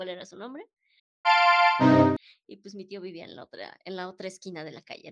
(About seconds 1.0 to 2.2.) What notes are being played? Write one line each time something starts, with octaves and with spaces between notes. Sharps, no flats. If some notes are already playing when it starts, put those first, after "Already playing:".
F5 A5 C6 D7
G2 C3 D#4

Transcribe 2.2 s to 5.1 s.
y pues mi tío vivía en la otra, en la otra esquina de la calle,